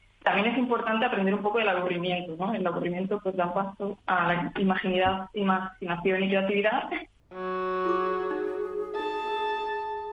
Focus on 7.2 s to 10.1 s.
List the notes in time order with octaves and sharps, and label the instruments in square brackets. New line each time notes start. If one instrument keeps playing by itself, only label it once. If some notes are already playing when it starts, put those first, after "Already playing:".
[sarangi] F#3
[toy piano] F4 D6 [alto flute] G#4
[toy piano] D#4
[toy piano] D#4 A4 [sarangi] A5
[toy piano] A#4